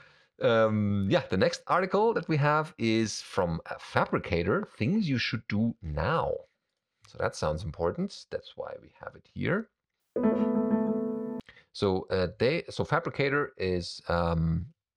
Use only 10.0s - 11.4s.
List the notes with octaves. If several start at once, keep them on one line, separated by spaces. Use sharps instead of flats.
B3
A3
B3
A3
A3
A3
A3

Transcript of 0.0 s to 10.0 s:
Um, yeah, the next article that we have is from a Phabricator Things You Should Do Now. So that sounds important. That's why we have it here.